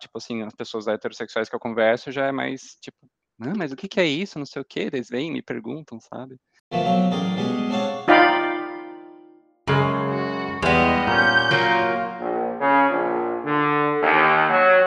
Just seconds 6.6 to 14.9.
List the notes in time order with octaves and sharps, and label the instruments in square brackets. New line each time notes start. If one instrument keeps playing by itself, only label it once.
[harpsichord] D2 A#2 E3 F3 A3 A#3
B1 F#3 C4 G5
A1 G#4 A#4 D5 G5
B2 G3 G#3 G#4 G#5
C4 D4 C#5 F5 F#5
[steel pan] D#4 F4 D5 F5 G5 B5
[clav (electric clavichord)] F#2 G#3 [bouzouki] C#3
[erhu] F#4
[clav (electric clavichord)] E2 G#3 [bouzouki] G3 B3 [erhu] D#5
[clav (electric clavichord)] A#2 C#4 [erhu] G6
[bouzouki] F#3 A#3 F4
[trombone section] A#1
C#3
A#1
D3
D#2
F#3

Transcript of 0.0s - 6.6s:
tipo assim, as pessoas heterossexuais que eu converso já é mais, tipo, não, mas o que, que é isso, não sei o que, eles vêm me perguntam, sabe?